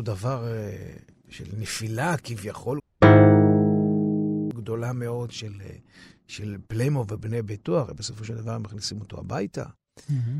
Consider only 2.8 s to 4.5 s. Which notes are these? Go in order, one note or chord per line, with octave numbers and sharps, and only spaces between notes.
G#2 D#3 E4 F#5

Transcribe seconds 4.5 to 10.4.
גדולה מאוד של, של פלמו ובני ביתו, הרי בסופו של דבר הם מכניסים אותו הביתה. Mm-hmm.